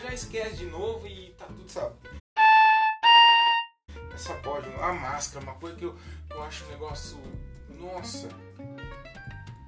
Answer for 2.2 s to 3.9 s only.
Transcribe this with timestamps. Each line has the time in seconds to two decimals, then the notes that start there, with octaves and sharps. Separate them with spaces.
2.38 A5
3.04 A#5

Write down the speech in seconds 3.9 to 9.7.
essa pode. A máscara, uma coisa que eu, eu acho um negócio nossa!